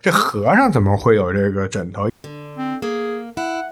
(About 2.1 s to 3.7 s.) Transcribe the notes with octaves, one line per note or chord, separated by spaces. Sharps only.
D3
C4
A#3 G#4
E4 F#5